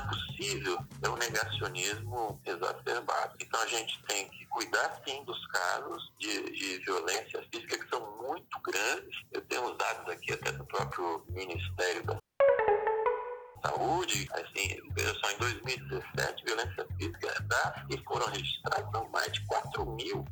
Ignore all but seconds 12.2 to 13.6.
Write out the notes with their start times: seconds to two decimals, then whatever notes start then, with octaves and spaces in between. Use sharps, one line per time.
12.40 C#5
12.48 B4
12.59 A4
12.68 G#4
12.87 A4
13.06 B4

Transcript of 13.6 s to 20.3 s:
Saúde. Assim, veja só, em 2017, violência física das que foram registradas são mais de 4 mil